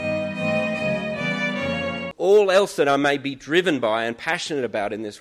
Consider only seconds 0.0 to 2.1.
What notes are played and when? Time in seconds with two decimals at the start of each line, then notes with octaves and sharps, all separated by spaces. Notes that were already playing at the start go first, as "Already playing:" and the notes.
Already playing: G2 D#3 G3 B3 D#5
0.34 G#2 E3 A3 C4 D#5
0.74 D2 C#3 F#3 D#5
1.15 C#3 E3 G3 B3 D5
1.56 F2 C#3 F3 A#3 C#4 C#5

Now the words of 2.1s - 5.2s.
all else that I may be driven by and passionate about in this